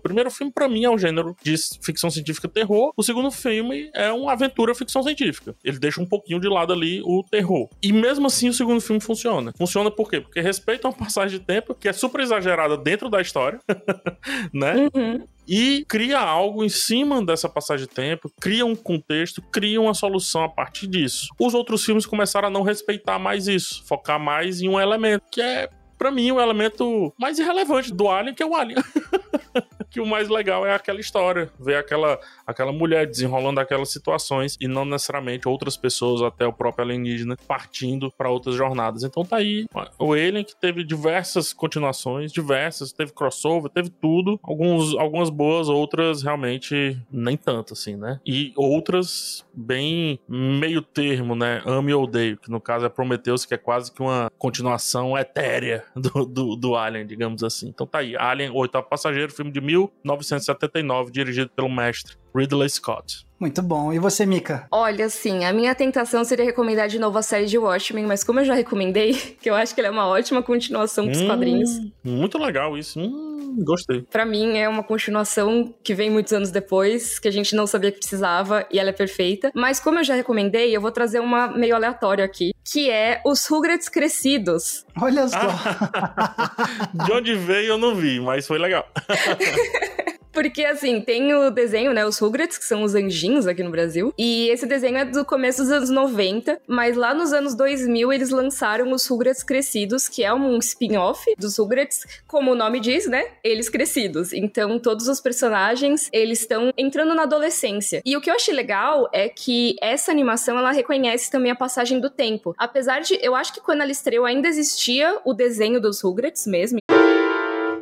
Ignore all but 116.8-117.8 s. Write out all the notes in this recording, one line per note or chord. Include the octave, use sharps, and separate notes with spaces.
E4 F4 G4 A4 A#4 C#5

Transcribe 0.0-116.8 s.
O primeiro filme, para mim, é um gênero de ficção científica terror. O segundo filme é uma aventura ficção científica. Ele deixa um pouquinho de lado ali o terror. E mesmo assim, o segundo filme funciona. Funciona por quê? Porque respeita uma passagem de tempo que é super exagerada dentro da história, né? Uhum e cria algo em cima dessa passagem de tempo, cria um contexto, cria uma solução a partir disso. Os outros filmes começaram a não respeitar mais isso, focar mais em um elemento que é para mim, o elemento mais irrelevante do Alien, que é o Alien. que o mais legal é aquela história, ver aquela, aquela mulher desenrolando aquelas situações e não necessariamente outras pessoas, até o próprio alienígena, partindo para outras jornadas. Então tá aí o Alien que teve diversas continuações, diversas, teve crossover, teve tudo, alguns, algumas boas, outras realmente nem tanto assim, né? E outras bem meio termo, né? Ame ou odeio, que no caso é Prometheus, que é quase que uma continuação etérea do, do, do Alien, digamos assim. Então tá aí, Alien, oitavo passageiro, filme de 1979, dirigido pelo mestre Ridley Scott. Muito bom. E você, Mika? Olha, assim, a minha tentação seria recomendar de novo a série de Watchmen, mas como eu já recomendei, que eu acho que ela é uma ótima continuação dos hum, quadrinhos. Muito legal isso. Hum, gostei. Para mim é uma continuação que vem muitos anos depois, que a gente não sabia que precisava e ela é perfeita. Mas como eu já recomendei, eu vou trazer uma meio aleatória aqui, que é os Rugrats crescidos. Olha só. de onde veio eu não vi, mas foi legal. Porque, assim, tem o desenho, né? Os Rugrats, que são os anjinhos aqui no Brasil. E esse desenho é do começo dos anos 90, mas lá nos anos 2000 eles lançaram os Rugrats Crescidos, que é um spin-off dos Rugrats, como o nome diz, né? Eles crescidos. Então, todos os personagens, eles estão entrando na adolescência. E o que eu achei legal é que essa animação, ela reconhece também a passagem do tempo. Apesar de, eu acho que quando ela estreou ainda existia o desenho dos Rugrats mesmo,